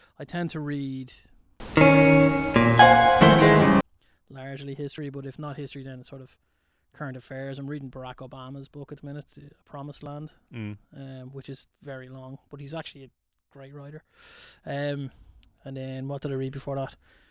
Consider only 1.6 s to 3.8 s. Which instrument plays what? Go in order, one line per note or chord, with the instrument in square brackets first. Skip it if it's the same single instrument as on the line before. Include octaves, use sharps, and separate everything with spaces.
[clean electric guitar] D#3 C#4
A#2
C5 D5 F5 F#5 G#5
F2 D#3 G#3 A3 E4 C5
D#3 E3 G#3
G2 C#3